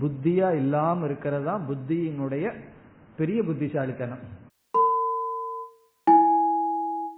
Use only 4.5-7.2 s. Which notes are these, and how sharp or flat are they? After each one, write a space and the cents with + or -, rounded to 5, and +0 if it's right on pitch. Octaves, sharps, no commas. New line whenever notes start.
A#4 -40 B5 +35
E4 +0 G#5 +0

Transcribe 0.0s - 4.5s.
புத்தியா இல்லாம இருக்கிறதா? புத்தியினுடைய பெரிய புத்திசாலித்தனம்.